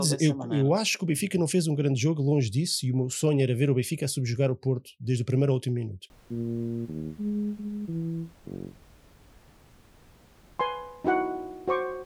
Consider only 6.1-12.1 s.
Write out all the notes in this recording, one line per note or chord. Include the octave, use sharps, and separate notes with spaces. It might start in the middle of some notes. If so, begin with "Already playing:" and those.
A#2
D#2
G#3
G#3
E3
F#1
B4 G#5 C6
D#4 E4 F#4 F#5
F#4 C5 C#6 D6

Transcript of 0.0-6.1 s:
dizer, eu, eu, acho que o Benfica não fez um grande jogo longe disso e o meu sonho era ver o Benfica a subjugar o Porto desde o primeiro ao último minuto.